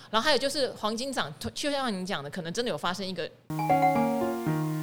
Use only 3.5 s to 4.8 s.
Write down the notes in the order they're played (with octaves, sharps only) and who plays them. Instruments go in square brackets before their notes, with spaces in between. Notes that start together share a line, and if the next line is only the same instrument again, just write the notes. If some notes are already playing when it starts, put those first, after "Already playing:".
Already playing: [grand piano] D#3
[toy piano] G#5
[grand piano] C#4 [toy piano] F#5
[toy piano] F#5
[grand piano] A#3 [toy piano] G#5
[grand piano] F4
D#3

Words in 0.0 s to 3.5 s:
然后还有就是黄金涨，就像你讲的，可能真的有发生一个